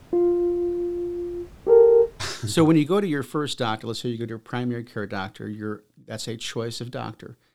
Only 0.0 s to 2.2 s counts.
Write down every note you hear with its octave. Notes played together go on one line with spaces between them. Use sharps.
F4
G4 A4 A#4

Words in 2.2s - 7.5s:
so when you go to your first doctor, let's say you go to a primary care doctor, you're that's a choice of doctor